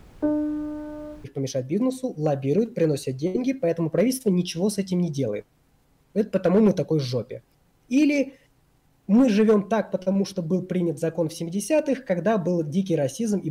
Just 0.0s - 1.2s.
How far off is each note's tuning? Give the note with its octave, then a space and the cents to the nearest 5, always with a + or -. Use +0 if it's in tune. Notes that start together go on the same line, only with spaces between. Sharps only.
D4 +40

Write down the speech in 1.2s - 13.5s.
их помешает бизнесу, лоббируют, приносят деньги, поэтому правительство ничего с этим не делает. Это потому мы такой жопе. Или мы живем так, потому что был принят закон в 70-х, когда был дикий расизм и